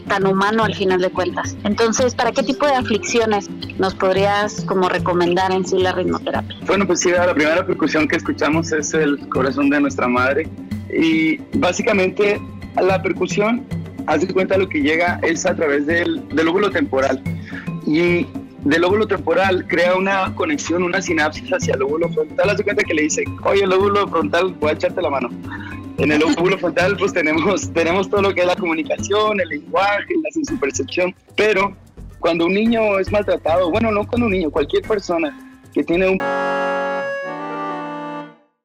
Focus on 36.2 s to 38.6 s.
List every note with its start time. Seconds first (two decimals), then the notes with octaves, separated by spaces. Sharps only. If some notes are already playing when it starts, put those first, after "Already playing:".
Already playing: C#3 F#3 A#3 C#4 C#5
37.23 E3 A#3 D4 F#4
37.39 G4
37.49 A#4
37.54 G4
37.69 F#4